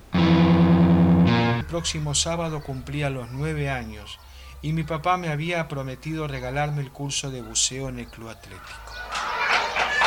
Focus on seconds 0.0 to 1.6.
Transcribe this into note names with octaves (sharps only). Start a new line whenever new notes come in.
F2 E3
A#2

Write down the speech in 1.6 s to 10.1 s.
próximo sábado cumplía los nueve años y mi papá me había prometido regalarme el curso de buceo en el club atlético.